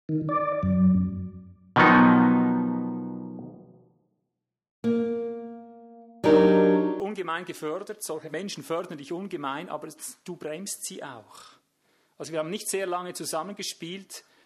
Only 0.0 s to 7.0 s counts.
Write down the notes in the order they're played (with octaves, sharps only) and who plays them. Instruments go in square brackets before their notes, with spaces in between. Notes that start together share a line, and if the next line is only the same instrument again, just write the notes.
[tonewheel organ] D#3
D5
F#2
[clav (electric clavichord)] B2 D#3 F3 F#3 B3 D#4
[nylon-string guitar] A#3
F#3 D4 D#4 G4 A#4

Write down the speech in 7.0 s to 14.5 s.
ungemein gefördert, solche Menschen fördern dich ungemein, aber du bremst sie auch. Also wir haben nicht sehr lange zusammengespielt,